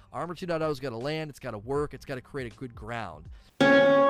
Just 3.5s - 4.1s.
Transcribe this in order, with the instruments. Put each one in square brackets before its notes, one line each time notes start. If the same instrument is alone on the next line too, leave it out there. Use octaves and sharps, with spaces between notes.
[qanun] C#4